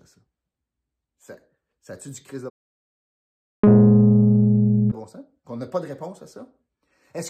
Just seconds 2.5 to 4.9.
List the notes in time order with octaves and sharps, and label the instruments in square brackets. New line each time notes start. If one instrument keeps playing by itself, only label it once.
[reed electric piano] A#2 G#3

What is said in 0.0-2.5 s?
à ça. Ça, ça a-tu du crise de